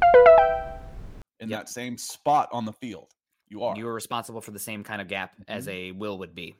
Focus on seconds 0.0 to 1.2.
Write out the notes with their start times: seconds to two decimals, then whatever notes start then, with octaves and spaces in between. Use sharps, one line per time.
0.02 F5
0.14 B4
0.26 E5
0.38 G5